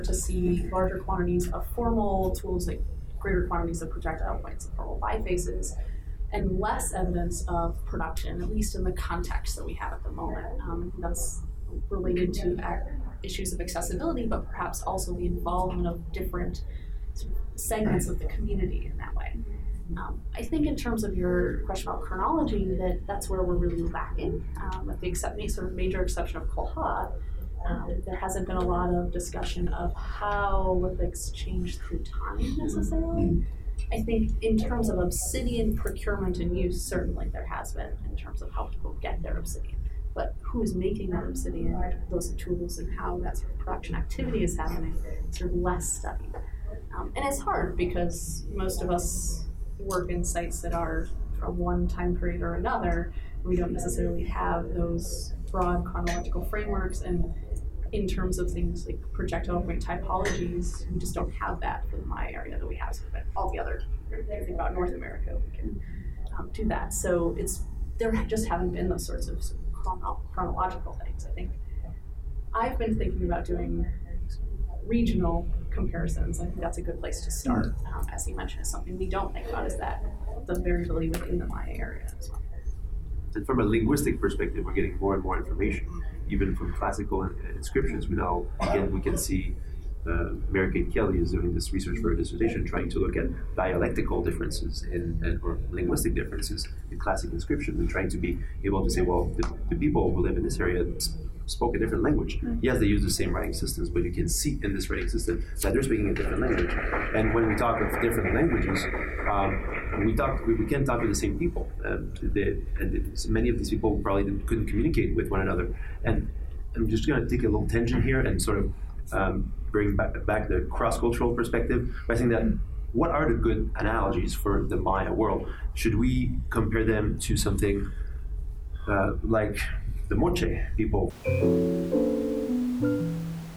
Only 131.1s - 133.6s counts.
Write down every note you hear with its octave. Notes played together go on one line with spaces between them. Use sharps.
F#2 C3 B4 C5 D7 D#7
F3 C4 E4 F#4 A4 C#5
A#3 C#4 D4 A4 B4 C5
B3
A#2 D4 B4 F6
E3